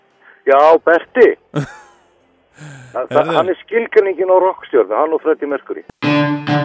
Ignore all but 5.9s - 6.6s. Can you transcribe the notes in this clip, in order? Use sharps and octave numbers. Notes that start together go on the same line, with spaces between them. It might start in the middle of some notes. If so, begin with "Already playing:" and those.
D3
D3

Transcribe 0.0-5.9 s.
Já, Berti. Þa, það, hann er skilgjörningin á rockstjörnu, hann og Freddie Mercury.